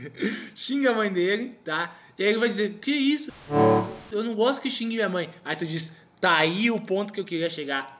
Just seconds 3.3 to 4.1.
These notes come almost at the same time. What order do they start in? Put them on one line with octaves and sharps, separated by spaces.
D3 A2 F#3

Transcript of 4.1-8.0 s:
Eu não gosto que xingue minha mãe. Aí tu diz, tá aí o ponto que eu queria chegar.